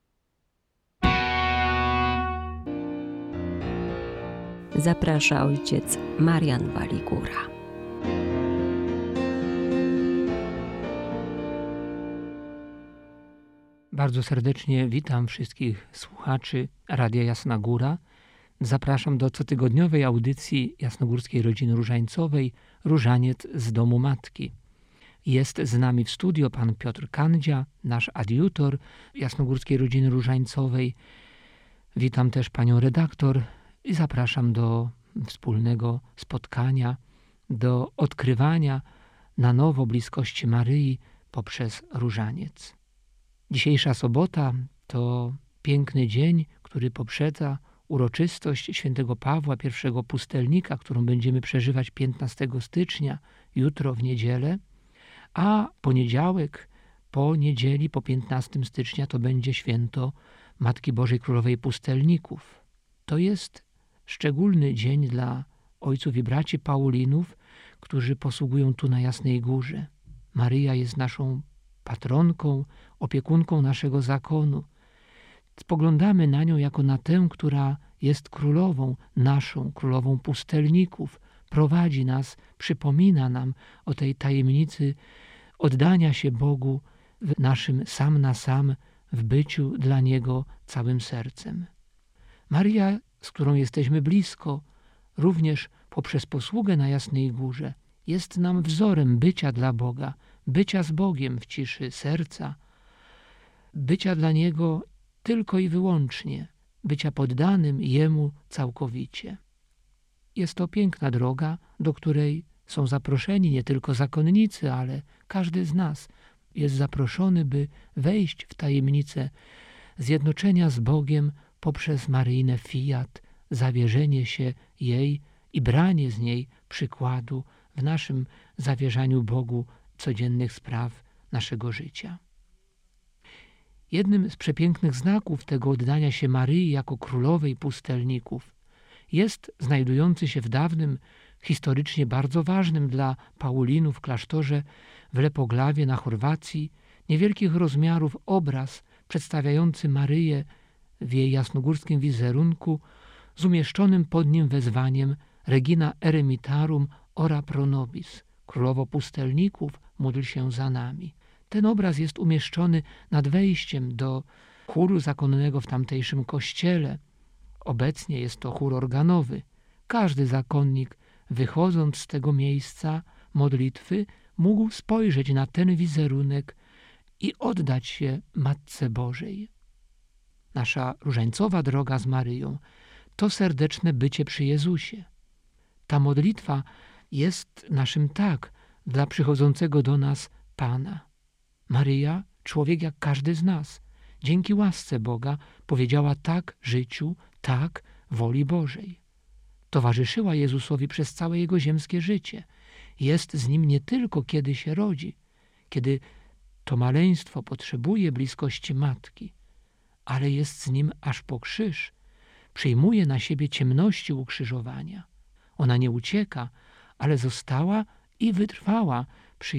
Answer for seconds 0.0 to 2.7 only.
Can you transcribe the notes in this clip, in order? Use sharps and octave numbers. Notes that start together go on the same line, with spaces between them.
D#2 B2 F#4